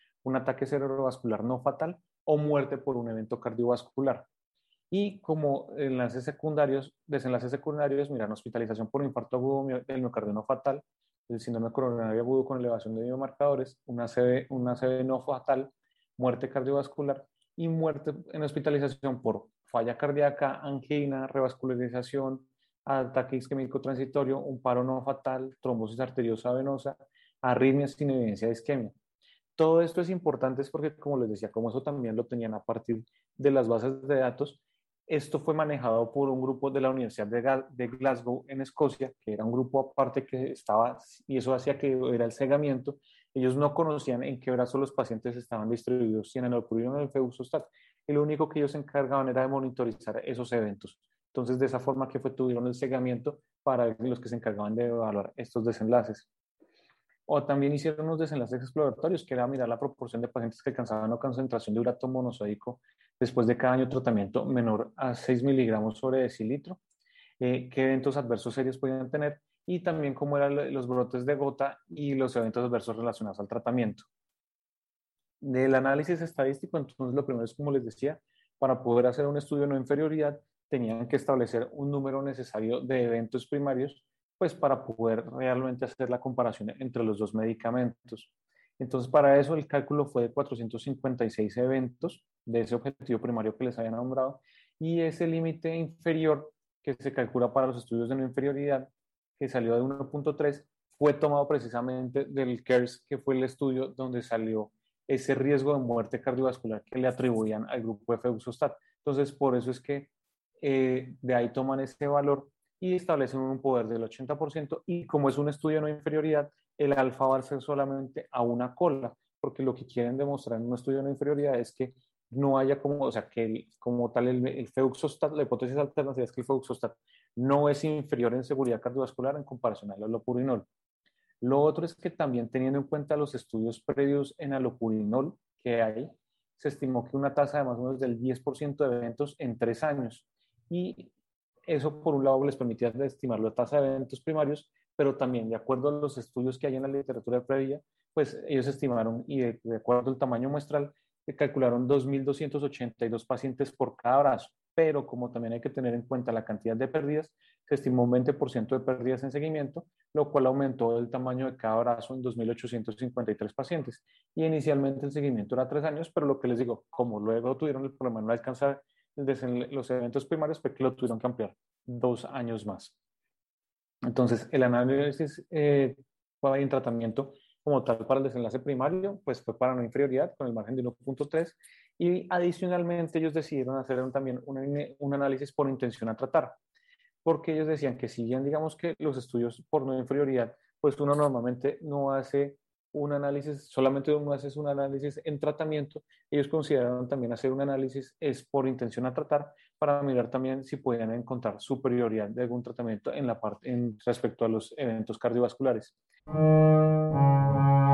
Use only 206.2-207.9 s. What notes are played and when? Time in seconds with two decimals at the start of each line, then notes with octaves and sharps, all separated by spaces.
206.31 D#3
207.12 C#3
207.52 C#3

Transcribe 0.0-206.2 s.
un ataque cerebrovascular no fatal o muerte por un evento cardiovascular. Y como enlaces secundarios, desenlaces secundarios, miran hospitalización por infarto agudo del miocardio no fatal, el síndrome coronario agudo con elevación de biomarcadores, una CV, una CV no fatal, muerte cardiovascular y muerte en hospitalización por falla cardíaca, angina, revascularización, ataque isquémico transitorio, un paro no fatal, trombosis arteriosa venosa, arritmias sin evidencia de isquemia. Todo esto es importante porque, como les decía, como eso también lo tenían a partir de las bases de datos, esto fue manejado por un grupo de la Universidad de, Glasgow en Escocia, que era un grupo aparte que estaba, y eso hacía que era el cegamiento. Ellos no conocían en qué brazo los pacientes estaban distribuidos, si en el ocurrido en el Feusostat, y lo único que ellos se encargaban era de monitorizar esos eventos. Entonces, de esa forma que fue, tuvieron el cegamiento para los que se encargaban de evaluar estos desenlaces. O también hicieron unos desenlaces exploratorios, que era mirar la proporción de pacientes que alcanzaban una concentración de urato monosódico después de cada año tratamiento menor a 6 miligramos sobre decilitro, eh, qué eventos adversos serios podían tener y también cómo eran los brotes de gota y los eventos adversos relacionados al tratamiento. Del análisis estadístico, entonces lo primero es, como les decía, para poder hacer un estudio de no inferioridad, tenían que establecer un número necesario de eventos primarios, pues para poder realmente hacer la comparación entre los dos medicamentos. Entonces, para eso el cálculo fue de 456 eventos de ese objetivo primario que les había nombrado y ese límite inferior que se calcula para los estudios de no inferioridad, que salió de 1.3, fue tomado precisamente del CARES, que fue el estudio donde salió ese riesgo de muerte cardiovascular que le atribuían al grupo de Feuxostat. Entonces, por eso es que eh, de ahí toman ese valor y establecen un poder del 80% y como es un estudio de no inferioridad, el alfa va a ser solamente a una cola, porque lo que quieren demostrar en un estudio de no inferioridad es que no haya como, o sea, que como tal el, el feuxostat, la hipótesis alternativa es que el feuxostat no es inferior en seguridad cardiovascular en comparación al alopurinol. Lo otro es que también teniendo en cuenta los estudios previos en alopurinol que hay, se estimó que una tasa de más o menos del 10% de eventos en tres años. Y eso, por un lado, les permitía estimar la tasa de eventos primarios, pero también, de acuerdo a los estudios que hay en la literatura previa, pues ellos estimaron, y de, acuerdo al tamaño muestral, calcularon 2.282 pacientes por cada brazo, pero como también hay que tener en cuenta la cantidad de pérdidas, se estimó un 20% de pérdidas en seguimiento, lo cual aumentó el tamaño de cada brazo en 2.853 pacientes. Y inicialmente el seguimiento era tres años, pero lo que les digo, como luego tuvieron el problema de no alcanzar los eventos primarios, fue que lo tuvieron que ampliar dos años más. Entonces, el análisis eh, en tratamiento como tal para el desenlace primario, pues fue para no inferioridad con el margen de 1.3 y adicionalmente ellos decidieron hacer también un, un, análisis por intención a tratar, porque ellos decían que si bien digamos que los estudios por no inferioridad, pues uno normalmente no hace un análisis, solamente uno hace un análisis en tratamiento, ellos consideraron también hacer un análisis es por intención a tratar para mirar también si podían encontrar superioridad de algún tratamiento en la parte en respecto a los eventos cardiovasculares.